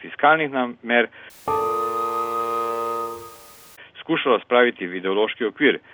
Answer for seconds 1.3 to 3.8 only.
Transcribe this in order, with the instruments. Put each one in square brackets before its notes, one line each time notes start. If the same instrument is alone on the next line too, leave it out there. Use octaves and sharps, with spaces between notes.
[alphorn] A#2 [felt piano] A4 A5 D6 [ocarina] D#6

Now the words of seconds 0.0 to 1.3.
fiskalnih namer,